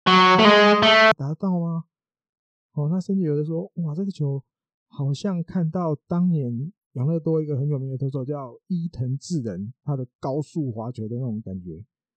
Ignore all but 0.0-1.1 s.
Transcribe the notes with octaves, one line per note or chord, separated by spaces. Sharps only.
F#3
A3
G#3
A3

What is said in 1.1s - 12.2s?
打得到吗？哦，那甚至有的说，哇，这个球好像看到当年养乐多一个很有名的投手叫伊藤智人，他的高速滑球的那种感觉，